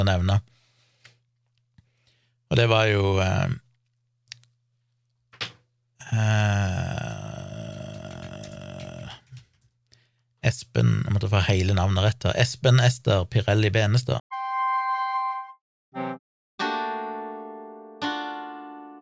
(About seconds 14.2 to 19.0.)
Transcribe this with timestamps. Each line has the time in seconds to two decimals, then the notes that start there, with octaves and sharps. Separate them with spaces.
14.32 G5 C6
15.95 C3 E3 F#3 C4
16.59 A3 A#3 D4 F#4 G4
18.02 D4 F4 F#4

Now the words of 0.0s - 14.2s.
nevne. Og det var jo eh, eh, Espen Jeg måtte få hele navnet rett her. Espen Ester Pirelli Benestad.